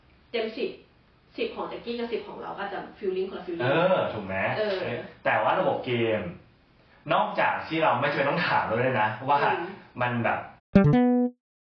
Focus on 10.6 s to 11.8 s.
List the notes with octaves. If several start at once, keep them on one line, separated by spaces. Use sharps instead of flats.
G3
D3
B3